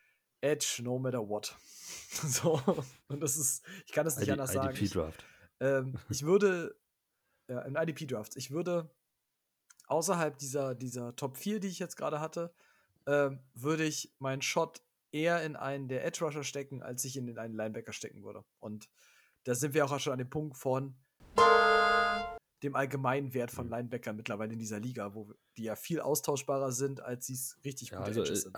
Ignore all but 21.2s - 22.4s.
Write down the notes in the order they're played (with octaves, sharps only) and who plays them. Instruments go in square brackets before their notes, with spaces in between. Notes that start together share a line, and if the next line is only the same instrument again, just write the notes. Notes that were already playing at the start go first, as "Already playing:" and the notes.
[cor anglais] G#3 [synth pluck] A4 A#4 D5 [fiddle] F5 [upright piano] C6